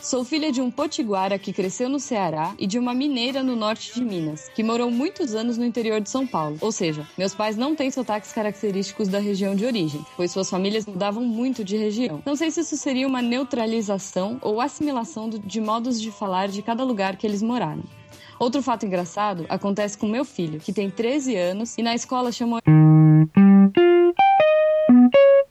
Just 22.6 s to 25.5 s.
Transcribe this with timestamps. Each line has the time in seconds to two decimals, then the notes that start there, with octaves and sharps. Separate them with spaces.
22.67 D#3
23.37 G3
23.77 F4
24.19 G5
24.40 D#5
24.89 B3
25.14 C#5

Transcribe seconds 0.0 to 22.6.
Sou filha de um potiguara que cresceu no Ceará e de uma mineira no norte de Minas, que morou muitos anos no interior de São Paulo. Ou seja, meus pais não têm sotaques característicos da região de origem, pois suas famílias mudavam muito de região. Não sei se isso seria uma neutralização ou assimilação de modos de falar de cada lugar que eles moraram. Outro fato engraçado acontece com meu filho, que tem 13 anos e na escola chamam